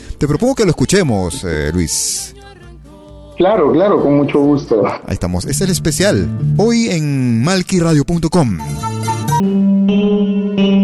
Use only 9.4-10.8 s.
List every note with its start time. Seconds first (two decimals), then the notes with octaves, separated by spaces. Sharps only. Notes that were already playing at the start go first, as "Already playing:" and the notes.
Already playing: G3
9.88 G#3
10.58 G3